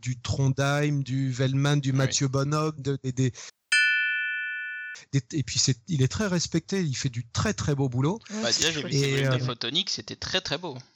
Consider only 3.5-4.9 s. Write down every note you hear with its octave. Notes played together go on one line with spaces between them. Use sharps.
F#6 A6 D7 E7 G7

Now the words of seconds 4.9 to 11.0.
des- et puis c'est, il est très respecté, il fait du très très beau boulot. Bah, déjà, j'ai vu Et, euh, de Photonique, c'était très très beau.